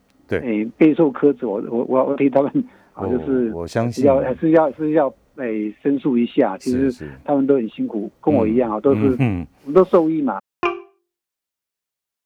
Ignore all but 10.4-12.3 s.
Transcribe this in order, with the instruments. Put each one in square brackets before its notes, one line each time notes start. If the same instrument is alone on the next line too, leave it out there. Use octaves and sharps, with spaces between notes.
[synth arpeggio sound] F4 G4